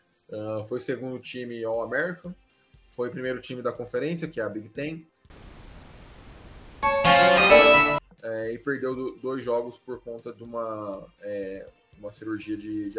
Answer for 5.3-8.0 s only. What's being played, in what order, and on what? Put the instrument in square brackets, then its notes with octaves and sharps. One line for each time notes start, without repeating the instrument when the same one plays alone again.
[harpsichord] C#5 [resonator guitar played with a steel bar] A5
[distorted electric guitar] F3 F4 [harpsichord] C#4
[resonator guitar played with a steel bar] F#3
[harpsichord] G3 G4 [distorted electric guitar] D#5
[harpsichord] A#3 D4 E4 [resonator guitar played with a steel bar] A4 D5 G#5 [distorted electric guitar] E5
[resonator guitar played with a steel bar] D3 [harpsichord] B5